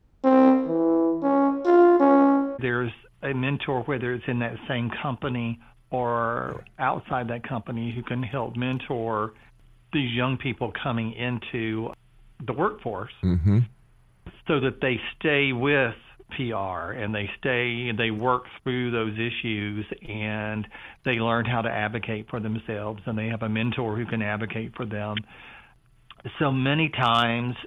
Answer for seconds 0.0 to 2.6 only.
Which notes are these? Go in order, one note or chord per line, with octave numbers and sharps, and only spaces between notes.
C4
E3
C#4
F4
C#4